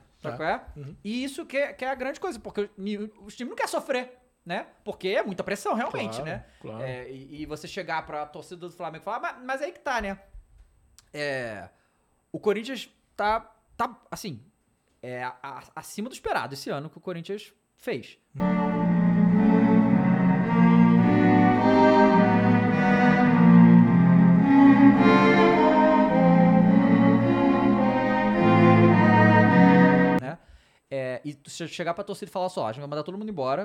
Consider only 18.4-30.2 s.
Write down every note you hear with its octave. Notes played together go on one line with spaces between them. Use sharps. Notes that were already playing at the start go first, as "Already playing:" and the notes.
Already playing: D3 F#3 A3 D4
A#2 F3 G#3
A#2 F#3 A3 C#4
C3 D#3 F#3
A#2 F3 A#3
A2 F#3 B3 D4 F#4
G#3 C4 D#4 G4
A2 F#3 B3
D#3 G3 B3
A#2 F3 A#3
C3 F3 G#3
B2 G#3 C#4
D3 G3 C4 F4 A4
G#3 C4 D#4
A#2 F3 G#3 C4
A#2 F#3 A3 C#4
B2 G#3 C#4 F4
G#3 C4 D#4
A2 E3 A3 C4 F4
A2 F#3 B3 D#4
C#3 F#3 B3 D#4